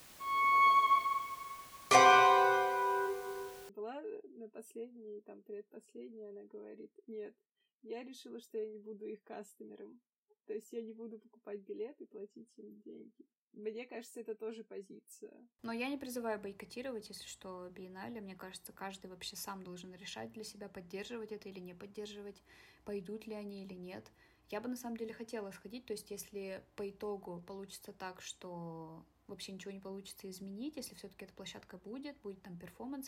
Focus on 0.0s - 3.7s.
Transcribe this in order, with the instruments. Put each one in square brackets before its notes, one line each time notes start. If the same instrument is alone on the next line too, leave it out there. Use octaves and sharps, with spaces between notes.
[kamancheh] C#6
[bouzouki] G4 B4 C5 F#5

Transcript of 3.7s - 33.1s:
была на последней, там, предпоследней? Она говорит, нет, я решила, что я не буду их кастомером. То есть я не буду покупать билеты и платить им деньги. Мне кажется, это тоже позиция. Но я не призываю бойкотировать, если что, биеннале. Мне кажется, каждый вообще сам должен решать для себя, поддерживать это или не поддерживать, пойдут ли они или нет. Я бы на самом деле хотела сходить, то есть если по итогу получится так, что вообще ничего не получится изменить, если все-таки эта площадка будет, будет там перформанс.